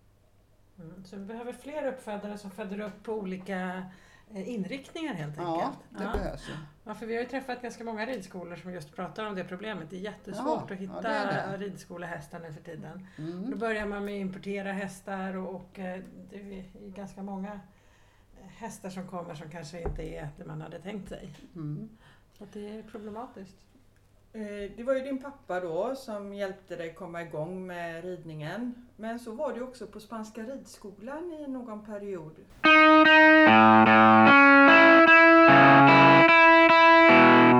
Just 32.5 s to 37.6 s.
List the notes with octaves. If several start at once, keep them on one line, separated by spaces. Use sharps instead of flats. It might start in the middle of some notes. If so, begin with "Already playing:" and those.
D#4
D#4
A2
A2
C#4
E4
E4
C#3
E4
E4
E4
B2